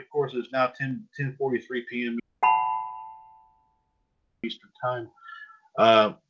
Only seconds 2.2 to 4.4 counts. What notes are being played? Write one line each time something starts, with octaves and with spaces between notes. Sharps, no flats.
F#5 A5 B5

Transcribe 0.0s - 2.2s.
Of course, it's now 10 10:43 p.m.